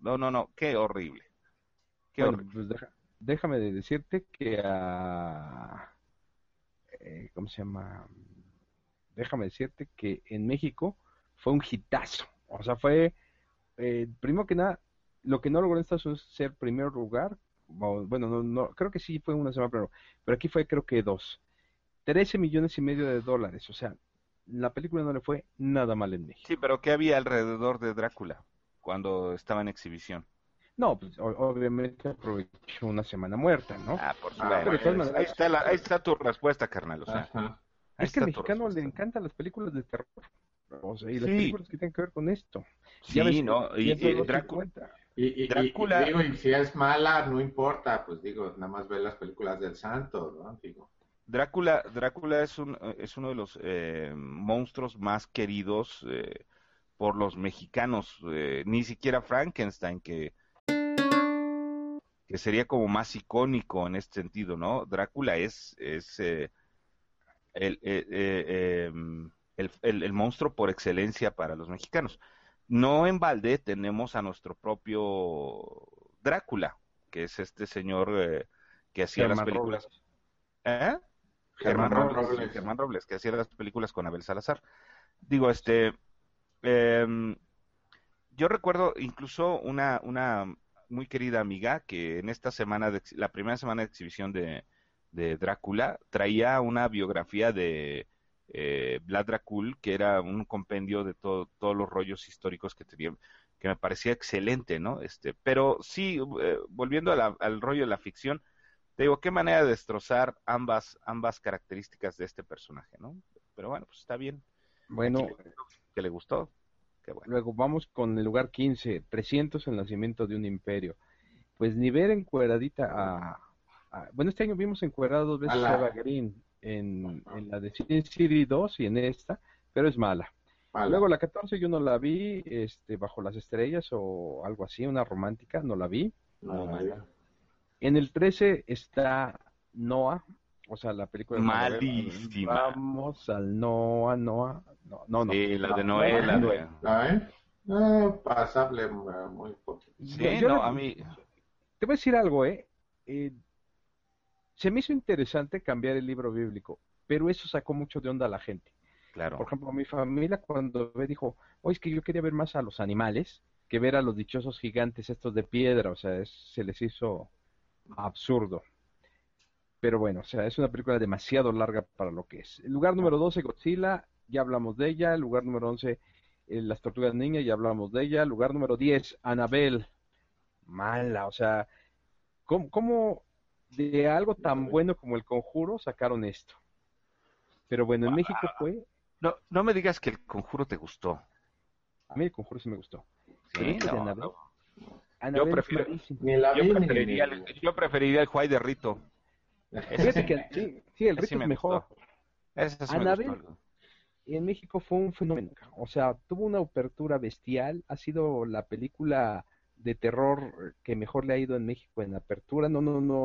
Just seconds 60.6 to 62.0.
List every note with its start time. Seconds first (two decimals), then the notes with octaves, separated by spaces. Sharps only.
60.68 D4
60.98 C#4
61.11 D4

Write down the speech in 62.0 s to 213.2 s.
que, sería como más icónico en este sentido, ¿no? Drácula es, es el, em, el, el, monstruo por excelencia para los mexicanos. No en balde tenemos a nuestro propio Drácula, que es este señor que hacía las películas. ¿Eh? Germán, Robles, Germán Robles, que hacía las películas con Abel Salazar. Digo, este, em, yo recuerdo incluso una, una muy querida amiga que en esta semana, de, la primera semana de exhibición de, de Drácula, traía una biografía de eh, Vlad Dracul, que era un compendio de todos los rollos históricos que tenía, que me parecía excelente, ¿no? Este, pero sí, eh, volviendo al rollo de la ficción, te digo, qué manera de destrozar ambas, ambas características de este personaje, ¿no? Pero bueno, pues está bien. Bueno, que le gustó. Luego vamos con el lugar 15, 300, el nacimiento de un imperio. Pues ni ver encueradita a, bueno, este año vimos encuerada dos veces a Eva Green en, la de Sin City 2 y en esta, pero es mala. Luego la 14 yo no la vi, este, bajo las estrellas o algo así, una romántica, no la vi. No, no, en el 13 está Noah, o sea, la película de Malísima. Vamos al Noah, Noah. No, no, no. Sí, la de Noé, la de ¿Ah, eh, pasable muy poquito. Sí, no, a mí. Te voy a decir algo, ¿eh? ¿eh? Se me hizo interesante cambiar el libro bíblico, pero eso sacó mucho de onda a la gente. Claro. Por ejemplo, mi familia cuando me dijo, oye, es que yo quería ver más a los animales que ver a los dichosos gigantes estos de piedra, o sea, se les hizo absurdo. Pero bueno, o sea, es una película demasiado larga para lo que es. El lugar número 12, Godzilla, ya hablamos de ella. El lugar número 11, eh, Las Tortugas Niñas, ya hablamos de ella. El lugar número 10, Anabel. Mala, o sea, ¿cómo, de algo tan bueno como El Conjuro sacaron esto? Pero bueno, en México fue... No, no me digas que El Conjuro te gustó. A mí El Conjuro sí me gustó. Sí, yo, prefiero, preferiría, el, yo preferiría el Juay de Rito. sí, sí, el Rito es mejor. Anabel en México fue un fenómeno. O sea, tuvo una apertura bestial. Ha sido la película de terror que mejor le ha ido en México en apertura. No, no, no.